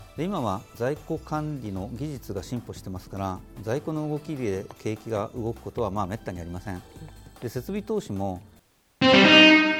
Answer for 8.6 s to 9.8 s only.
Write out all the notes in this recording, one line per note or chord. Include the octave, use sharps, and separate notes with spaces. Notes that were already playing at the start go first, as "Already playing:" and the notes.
C4
G3
D#4